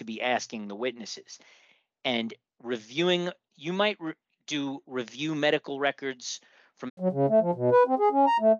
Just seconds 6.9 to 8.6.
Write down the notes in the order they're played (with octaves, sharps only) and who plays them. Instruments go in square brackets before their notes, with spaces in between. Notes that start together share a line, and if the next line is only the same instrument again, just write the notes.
[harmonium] F#3
C#3
A3
F3
B2
B4
C4
G#4
C#4
A#5
A3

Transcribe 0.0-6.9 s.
be asking the witnesses and reviewing you might re- do review medical records from